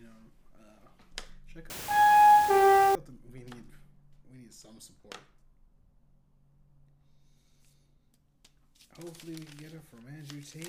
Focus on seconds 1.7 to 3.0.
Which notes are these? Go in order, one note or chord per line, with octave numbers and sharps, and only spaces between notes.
G#5
G4